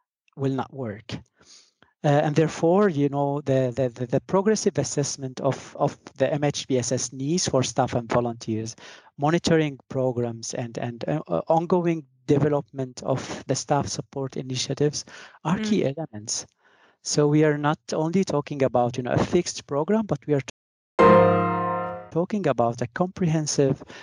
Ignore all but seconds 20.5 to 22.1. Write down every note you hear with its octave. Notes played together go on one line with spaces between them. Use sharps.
G#2 F3 F4 A#4 C5 C6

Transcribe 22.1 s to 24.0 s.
talking about a comprehensive,